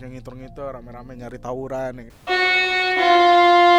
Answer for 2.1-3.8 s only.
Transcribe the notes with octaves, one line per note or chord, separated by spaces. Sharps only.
F#4
F4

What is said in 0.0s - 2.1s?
yang ngitung-ngitung rame-rame nyari tawuran ya